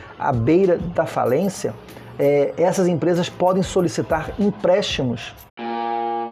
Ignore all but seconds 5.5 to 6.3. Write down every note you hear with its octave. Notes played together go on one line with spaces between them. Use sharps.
A#2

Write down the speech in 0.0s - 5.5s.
à beira da falência, é, essas empresas podem solicitar empréstimos